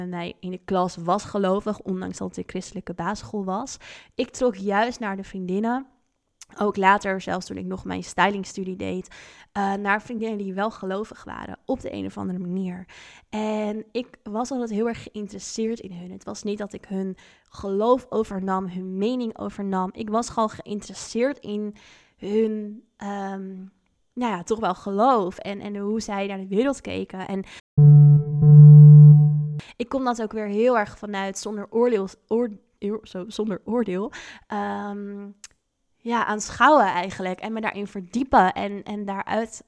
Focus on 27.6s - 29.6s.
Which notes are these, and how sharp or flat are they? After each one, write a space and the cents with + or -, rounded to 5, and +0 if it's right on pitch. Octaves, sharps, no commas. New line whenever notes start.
D3 -5
D3 +20